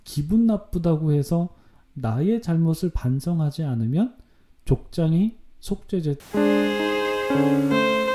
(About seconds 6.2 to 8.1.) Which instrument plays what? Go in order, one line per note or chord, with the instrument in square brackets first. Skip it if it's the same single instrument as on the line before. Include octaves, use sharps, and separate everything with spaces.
[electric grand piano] G#3 D4 [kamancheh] G#4 C5
[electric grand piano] D#4
D3 C#4
[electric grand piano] A3 [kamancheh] C5